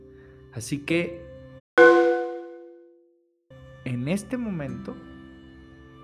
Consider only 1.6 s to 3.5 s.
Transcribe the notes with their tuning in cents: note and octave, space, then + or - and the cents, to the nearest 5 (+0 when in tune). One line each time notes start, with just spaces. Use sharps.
F4 -25 B4 +0 F#5 -20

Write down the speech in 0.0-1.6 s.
Así que